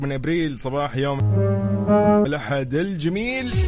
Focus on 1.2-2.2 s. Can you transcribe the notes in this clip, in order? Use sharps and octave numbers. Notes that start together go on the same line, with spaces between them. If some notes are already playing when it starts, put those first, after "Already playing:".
Already playing: G#2
G3
G#2
G#3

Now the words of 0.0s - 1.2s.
من إبريل صباح يوم